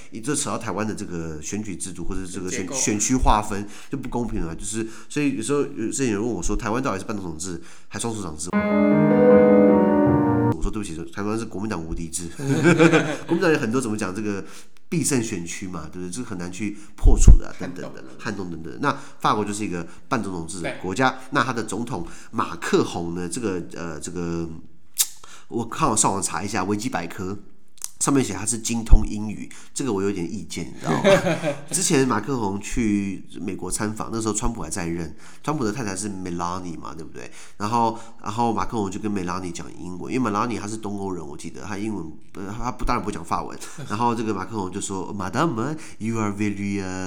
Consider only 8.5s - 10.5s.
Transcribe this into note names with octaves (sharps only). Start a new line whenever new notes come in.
G#3
D4
D#3
B3
G#3
D4
F#3
D4
A#2
A#3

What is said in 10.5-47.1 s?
我说对不起，台湾是国民党无敌制。国民党有很多怎么讲这个？必胜选区嘛，对不对？这个很难去破除的、啊，等等的，撼动等等。那法国就是一个半总统制的国家，那他的总统马克宏呢？这个呃，这个我看我上网查一下维基百科。上面写他是精通英语，这个我有点意见，你知道吗？之前马克宏去美国参访，那时候川普还在任，川普的太太是 Melania 嘛，对不对？然后，然后马克宏就跟 Melania 讲英文，因为 Melania 他是东欧人，我记得他英文，他不当然不讲法文。然后这个马克宏就说：“Madame, you are very